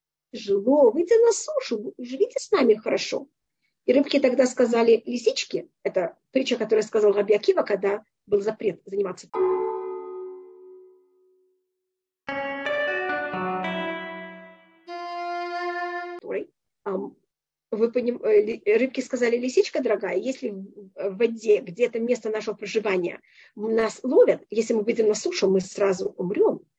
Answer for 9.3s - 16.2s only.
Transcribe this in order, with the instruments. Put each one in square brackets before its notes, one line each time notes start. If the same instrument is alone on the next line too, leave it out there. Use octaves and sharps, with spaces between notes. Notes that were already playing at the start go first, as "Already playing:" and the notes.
[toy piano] C#4 F#4 A4 A5 B5
[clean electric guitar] C#4
D5
F#4
D4
F#3
E4
[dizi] F4